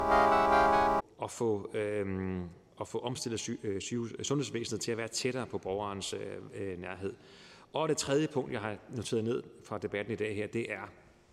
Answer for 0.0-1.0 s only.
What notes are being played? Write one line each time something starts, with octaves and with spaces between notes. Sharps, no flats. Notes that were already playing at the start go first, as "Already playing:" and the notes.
Already playing: G#3 C#4 E4 G4
D#5 F5
E5 F#5
F5 G5
F#5 G#5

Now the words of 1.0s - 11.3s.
at få, øh, at få omstillet sy, øh, øh sundhedsvæsenet til at være tættere på borgerens øh, øh, nærhed. Og det tredje punkt, jeg har noteret ned fra debatten i dag her, det er